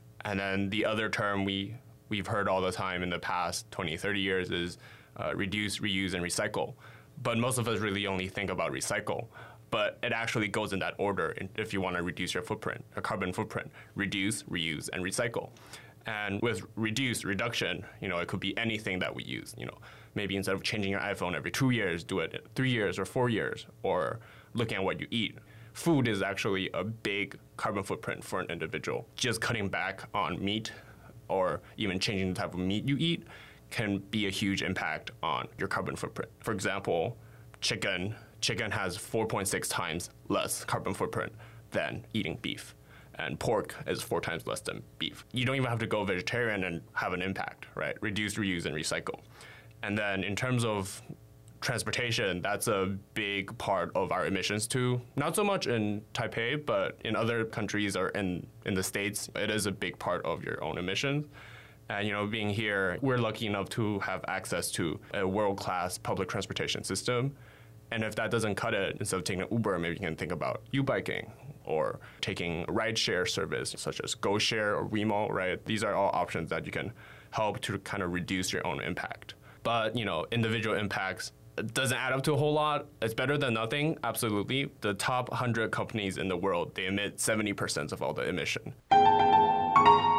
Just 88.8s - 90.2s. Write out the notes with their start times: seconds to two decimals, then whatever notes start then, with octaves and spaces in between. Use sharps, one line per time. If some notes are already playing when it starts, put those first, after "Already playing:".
88.91 G5
89.05 A5
89.19 G5
89.33 A5
89.76 C#6
89.86 A#5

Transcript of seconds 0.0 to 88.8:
And then the other term we we've heard all the time in the past 20, 30 years is uh, reduce, reuse, and recycle. But most of us really only think about recycle. But it actually goes in that order if you want to reduce your footprint, a carbon footprint. Reduce, reuse, and recycle. And with reduce, reduction, you know, it could be anything that we use. You know, maybe instead of changing your iPhone every two years, do it three years or four years, or looking at what you eat food is actually a big carbon footprint for an individual. Just cutting back on meat or even changing the type of meat you eat can be a huge impact on your carbon footprint. For example, chicken chicken has 4.6 times less carbon footprint than eating beef. And pork is four times less than beef. You don't even have to go vegetarian and have an impact, right? Reduce, reuse, and recycle. And then in terms of transportation, that's a big part of our emissions too. Not so much in Taipei, but in other countries or in, in the States, it is a big part of your own emissions. And you know, being here, we're lucky enough to have access to a world-class public transportation system. And if that doesn't cut it, instead of taking an Uber, maybe you can think about U-biking or taking rideshare service such as GoShare or Wemo, right? These are all options that you can help to kind of reduce your own impact. But you know, individual impacts doesn't add up to a whole lot. It's better than nothing, absolutely. The top 100 companies in the world, they emit 70% of all the emission.